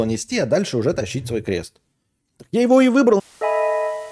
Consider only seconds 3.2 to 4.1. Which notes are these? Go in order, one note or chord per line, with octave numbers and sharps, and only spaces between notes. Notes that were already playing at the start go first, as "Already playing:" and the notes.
A4 D#5 E5 G#5 B5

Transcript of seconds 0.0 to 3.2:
нести, а дальше уже тащить свой крест. Я его и выбрал,